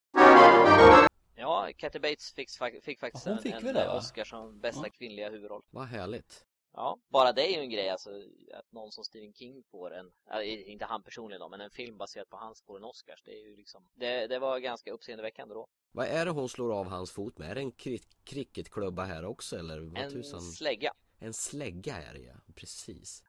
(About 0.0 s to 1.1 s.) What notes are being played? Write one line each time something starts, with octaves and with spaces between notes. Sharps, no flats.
B3 C#4 D#4 F#4 G4 C#5
D#3 C#4 F4 F5 B5 C6
A#2 G3
G2 D#4 G4 G5
D#2 G#2 F3 A#3 A#4 C#6
D4 C5 C#5 E6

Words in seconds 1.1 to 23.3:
Ja, Katie Bates fick, fick faktiskt ja, fick en, en det, Oscar som bästa ja. kvinnliga huvudroll. Vad härligt. Ja, bara det är ju en grej alltså att någon som Stephen King får en, inte han personligen då, men en film baserad på hans får en Oscars. Det är ju liksom, det, det var ganska uppseendeväckande då. Vad är det hon slår av hans fot med? Är det en cricketklubba här också eller? Vad en tusan? slägga. En slägga är det ja, precis.